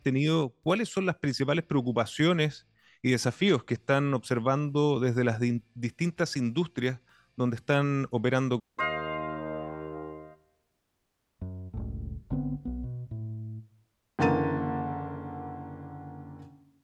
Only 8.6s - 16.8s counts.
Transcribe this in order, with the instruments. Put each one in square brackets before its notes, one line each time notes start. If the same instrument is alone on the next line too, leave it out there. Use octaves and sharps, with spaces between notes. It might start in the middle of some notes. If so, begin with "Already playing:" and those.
[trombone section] D#2 [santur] C5 D#5 F5
[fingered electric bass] F#2
F#1 C#2 A2
G#1 D3 B3 C4
B1 B3
B2
A2
[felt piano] F#1 D3 E3 A#3 A6 D#7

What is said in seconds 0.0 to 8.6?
tenido, ¿cuáles son las principales preocupaciones y desafíos que están observando desde las distintas industrias donde están operando